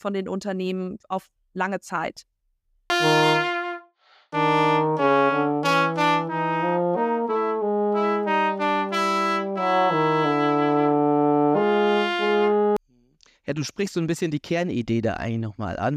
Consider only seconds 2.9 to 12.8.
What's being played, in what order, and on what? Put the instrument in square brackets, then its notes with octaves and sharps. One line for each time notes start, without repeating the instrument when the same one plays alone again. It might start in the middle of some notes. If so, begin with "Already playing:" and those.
Already playing: [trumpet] F4
[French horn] D#3
[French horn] D#3 [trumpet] D4
[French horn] C#3 [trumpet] C#4
[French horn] D3
[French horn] E3 [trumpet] C#4
[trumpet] D4
[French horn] E3 [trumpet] D#4
[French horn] F3
[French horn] A#3 [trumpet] D#4
[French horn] A3 [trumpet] E4
[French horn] G#3
[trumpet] E4
[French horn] G3 [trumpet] D#4
[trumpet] D4
E4
[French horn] F#3 [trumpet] E4
[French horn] D#3
D3
[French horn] G#3 [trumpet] F4
[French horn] G#3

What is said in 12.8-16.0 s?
Ja, du sprichst so ein bisschen die Kernidee da eigentlich nochmal an.